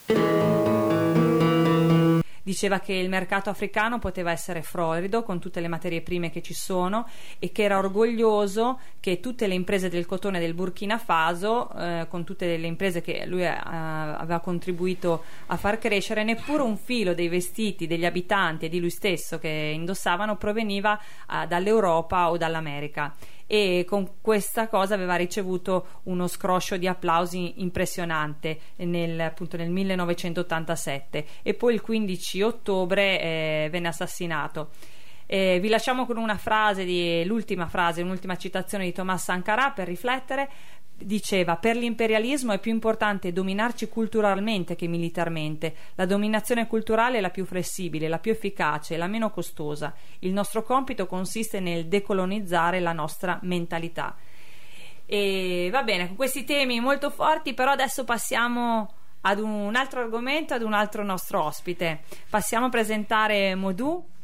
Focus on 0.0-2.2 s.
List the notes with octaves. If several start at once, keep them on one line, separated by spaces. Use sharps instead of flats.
A3
E3 G#3
A2
A2
E3
E3 A#3
E3
E3
E3